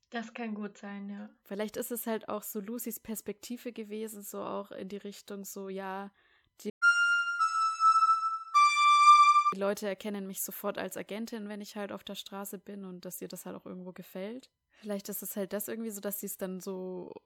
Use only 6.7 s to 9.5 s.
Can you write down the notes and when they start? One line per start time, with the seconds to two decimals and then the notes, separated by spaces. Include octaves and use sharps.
6.83 F6
7.39 E6
8.54 D6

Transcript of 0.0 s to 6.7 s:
Das kann gut sein, ja. Vielleicht ist es halt auch so Lucys Perspektive gewesen, so auch in die Richtung so, ja, die